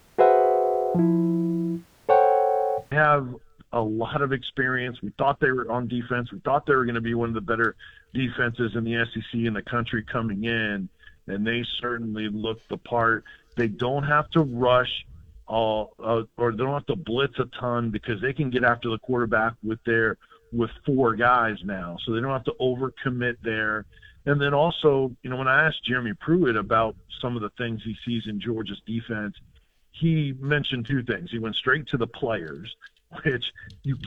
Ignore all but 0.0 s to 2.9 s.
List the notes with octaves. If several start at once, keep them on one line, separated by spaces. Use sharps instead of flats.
F#4 G#4 B4 C5 E5 F#5
F3 E4
A4 C5 C#5 F#5 G5